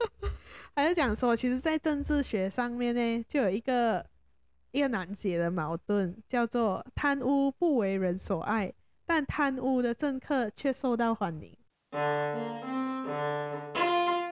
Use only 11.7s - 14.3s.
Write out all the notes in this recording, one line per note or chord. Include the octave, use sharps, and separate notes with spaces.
D3
A#3
C4
D3
F4